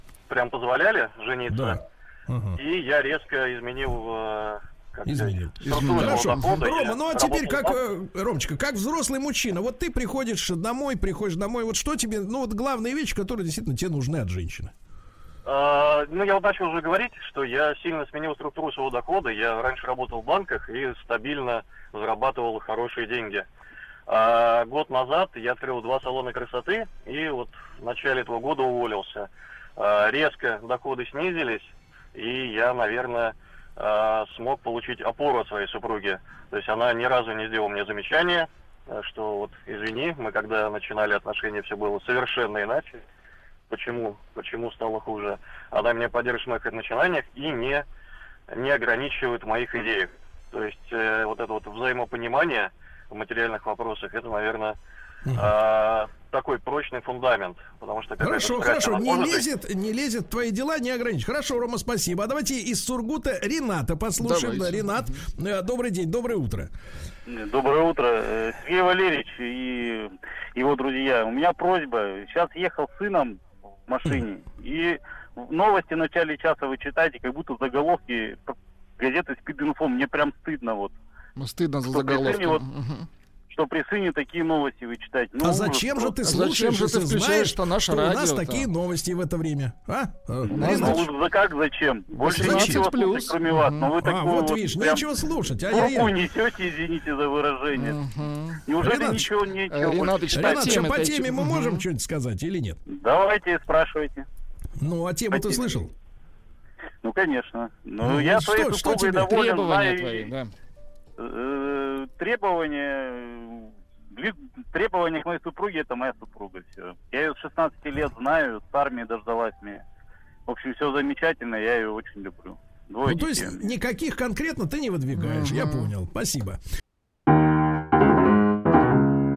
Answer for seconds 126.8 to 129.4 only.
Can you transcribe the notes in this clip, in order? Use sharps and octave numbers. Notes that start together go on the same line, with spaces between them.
D#2 D#3
D#2 D#3
C#2 C#3
D#2 D#3
F#2 F#3
G#2 G#3
E2 E3
D#2 D#3
B2
C#2 C#3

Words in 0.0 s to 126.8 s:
прям позволяли жениться. Да. Ага. И я резко изменил, э, Изменил. Хорошо. дохода. Рома, ну а теперь как, э, Ромочка, как взрослый мужчина, вот ты приходишь домой, приходишь домой, вот что тебе, ну вот главные вещи, которые действительно тебе нужны от женщины. А, ну, я начал уже говорить, что я сильно сменил структуру своего дохода. Я раньше работал в банках и стабильно зарабатывал хорошие деньги. А год назад я открыл два салона красоты и вот в начале этого года уволился. А, резко доходы снизились, и я, наверное, э, смог получить опору от своей супруги. То есть она ни разу не сделала мне замечания, что вот извини, мы когда начинали отношения, все было совершенно иначе. Почему? Почему стало хуже? Она меня поддерживает в моих начинаниях и не, не ограничивает моих идеях. То есть э, вот это вот взаимопонимание в материальных вопросах, это, наверное, э, такой прочный фундамент, потому что Хорошо, хорошо, не может лезет, не лезет твои дела, не ограничь. Хорошо, Рома, спасибо. А давайте из Сургута Рената послушаем. Да, Давайте. Ренат, э, добрый день, доброе утро. Доброе утро, Э, Сергей Валерьевич и его друзья. У меня просьба. Сейчас ехал с сыном машине, и новости в начале часа вы читаете, как будто заголовки газеты «Спид-инфо». Мне прям стыдно вот, Ну, стыдно за заголовки. вот- Мгм. Что при сыне такие новости вы читаете. Ну, а ужас зачем же ты. А зачем слушаешь, же ты знаешь, что наше у нас радио-то? такие новости в это время? А? Э, Ну, Ренат? ну, за как зачем? Больше 18 ничего плюс. слушать, кроме вас. Но вы А, такой вот вот видишь, прям нечего слушать. пургу Ай-яй-яй. несете, извините за выражение. Мгм. Неужели Ренат, ничего э, нечего читать? по Ренат, что, теме по этой- теме мы можем что-нибудь сказать или нет? Давайте, спрашивайте. Ну, а тему ты слышал? Ну, конечно. Ну, Ну, я что- своей что супругой тебе доволен, Требования твои, да. Э, требования, э, требования к моей супруге это моя супруга. Все. Я ее с 16 лет знаю, с армии дождалась меня. В общем, все замечательно, я ее очень люблю. Двое Ну, то есть никаких конкретно ты не выдвигаешь, я понял, спасибо.